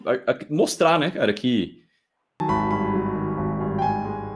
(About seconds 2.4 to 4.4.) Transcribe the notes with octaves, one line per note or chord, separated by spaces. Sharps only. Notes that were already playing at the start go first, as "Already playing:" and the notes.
Already playing: D#3 F#3 G#5 A5
G#1 B5
G2 B5
F#3
D#3
G#1
G2
G5
G#2 G#5
G#3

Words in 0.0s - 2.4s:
mostrar, né, cara, que